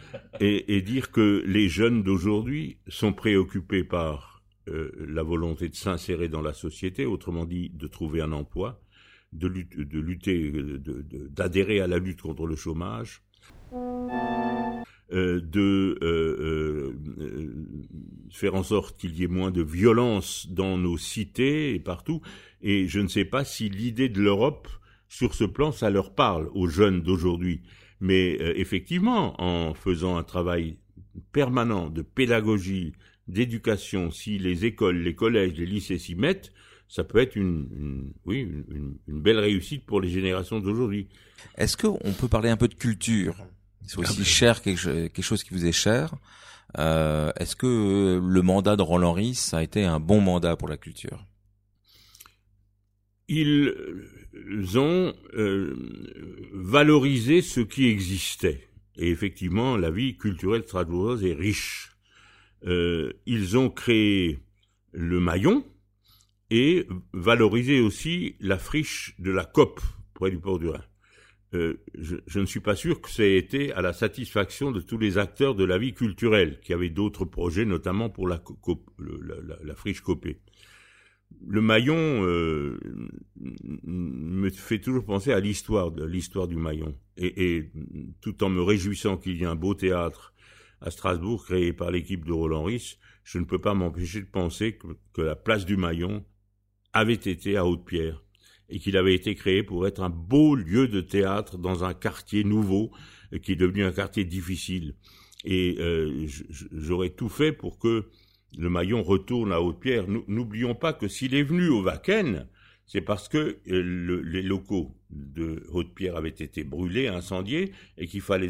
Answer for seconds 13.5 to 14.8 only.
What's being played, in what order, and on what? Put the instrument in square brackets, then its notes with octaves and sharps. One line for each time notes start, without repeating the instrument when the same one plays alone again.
[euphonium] B3
[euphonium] B2 [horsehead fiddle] A#3 A5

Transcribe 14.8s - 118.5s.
euh, de euh, euh, faire en sorte qu'il y ait moins de violence dans nos cités et partout. Et je ne sais pas si l'idée de l'Europe, sur ce plan, ça leur parle aux jeunes d'aujourd'hui. Mais effectivement, en faisant un travail permanent de pédagogie, d'éducation, si les écoles, les collèges, les lycées s'y mettent, ça peut être une, oui, une, une, belle réussite pour les générations d'aujourd'hui. Est-ce qu'on peut parler un peu de culture? C'est aussi cher quelque, chose qui vous est cher. Euh, Est-ce que euh, le mandat de Roland Ries a été un bon mandat pour la culture? Ils ont euh, valorisé ce qui existait. Et effectivement, la vie culturelle strasbourgeoise est riche. Euh, ils ont créé le maillon et valorisé aussi la friche de la COP près du port du Rhin. Euh, je, ne suis pas sûr que ça ait été à la satisfaction de tous les acteurs de la vie culturelle, qui avaient d'autres projets, notamment pour la, friche copée. Le maillon euh, me fait toujours penser à l'histoire l'histoire du maillon, et, tout en me réjouissant qu'il y ait un beau théâtre à Strasbourg créé par l'équipe de Roland Ris, je ne peux pas m'empêcher de penser que, que la place du maillon avait été à Haute-Pierre et qu'il avait été créé pour être un beau lieu de théâtre dans un quartier nouveau euh, qui est devenu un quartier difficile. Et euh, j'aurais tout fait pour que le maillon retourne à Haute-Pierre. N'oublions pas que s'il est venu au Vaken, c'est parce que euh, les locaux de Haute-Pierre avaient été brûlés, incendiés, et qu'il fallait